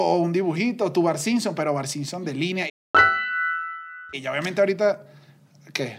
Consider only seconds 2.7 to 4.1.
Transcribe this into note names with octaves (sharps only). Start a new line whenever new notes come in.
E6 F#6 B6